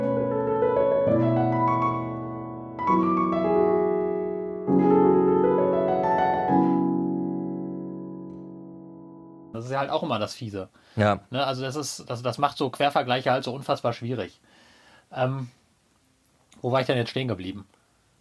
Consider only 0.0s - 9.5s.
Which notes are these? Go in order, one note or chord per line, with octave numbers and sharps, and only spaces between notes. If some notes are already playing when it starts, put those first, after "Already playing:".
Already playing: B2 A3 C#4 B4 C#5
B4
A4
A4
B4
C#5
C#5
B2 A3 E4 D5
E5
F#5
B5
C#6
C#6
B5
F#3 B3 E4 C#6
D6
C#6
E5
G#4
F#4
F#4
C#3 F#3 B3 E4 G#4
G#4
A4
F#4
G#4
A4
B4
C#5
E5
F#5
A5
F#5
F#5
C#3 F#3 B3 E4 G#5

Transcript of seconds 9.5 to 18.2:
Das ist ja halt auch immer das Fiese. Ja. Ne, also das ist, das, das macht so Quervergleiche halt so unfassbar schwierig. Ähm, wo war ich denn jetzt stehen geblieben?